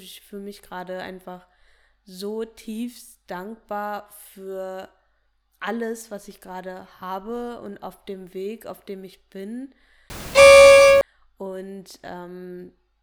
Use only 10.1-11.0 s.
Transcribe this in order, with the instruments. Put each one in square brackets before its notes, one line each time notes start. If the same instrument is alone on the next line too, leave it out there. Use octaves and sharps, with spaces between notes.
[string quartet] C#5 D6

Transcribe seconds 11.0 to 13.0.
Und ähm,